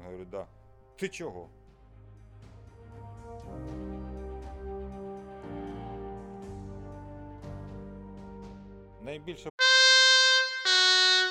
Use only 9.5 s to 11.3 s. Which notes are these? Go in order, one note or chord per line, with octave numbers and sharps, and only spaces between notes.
C5
F#4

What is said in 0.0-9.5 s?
говорить, да. Ти чого? Найбільше